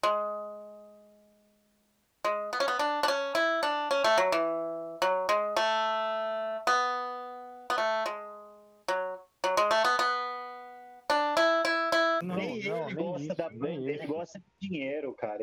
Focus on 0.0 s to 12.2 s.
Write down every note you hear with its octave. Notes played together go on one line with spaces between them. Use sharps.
G#3
G#3
B3
C#4
B3
D4
D4
C#4
E4
D4
C#4
A3
F#3
E3
F#3
G#3
A3
B3
B3
A3
G#3
F#3
F#3
G#3
A3
B3
B3
D4
E4
E4
E4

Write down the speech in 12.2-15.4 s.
não, nem ele nem gosta isso, da nem banda, ele isso. gosta de dinheiro, cara.